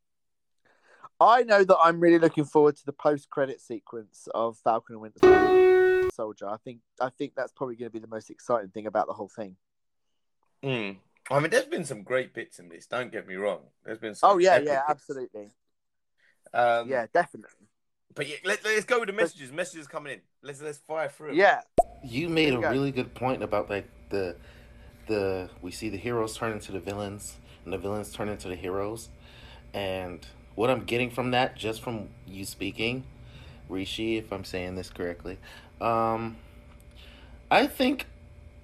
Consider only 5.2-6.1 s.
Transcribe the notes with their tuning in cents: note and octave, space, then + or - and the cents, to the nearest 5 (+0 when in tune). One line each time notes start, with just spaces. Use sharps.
F#4 +0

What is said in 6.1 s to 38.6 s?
Soldier. I think I think that's probably going to be the most exciting thing about the whole thing. Mm. I mean, there's been some great bits in this. Don't get me wrong. There's been some Oh yeah, yeah, bits. absolutely. Um, Yeah, definitely. But yeah, let, let's go with the messages. Messages coming in. Let's let's fire through. Yeah, You made Here a go. really good point about like the the we see the heroes turn into the villains and the villains turn into the heroes. And what I'm getting from that, just from you speaking, Rishi, if I'm saying this correctly, um I think